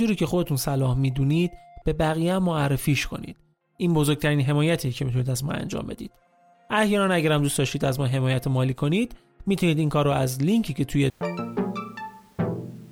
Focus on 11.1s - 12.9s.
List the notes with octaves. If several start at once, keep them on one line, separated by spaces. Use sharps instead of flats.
F3 A4 D5 A#5 D7
A#2 E6
F#3 G3 A3 B3 G#4
D6 E6
A5
G#2 B2 E3 F3 G3 A3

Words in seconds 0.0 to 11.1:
جوری که خودتون صلاح می‌دونید به بقیه هم معرفیش کنید. این بزرگترین حمایتی که می‌تونید از ما انجام بدید. احیانا اگرم دوست داشتید از ما حمایت مالی کنید می‌تونید این کار رو از لینکی که توی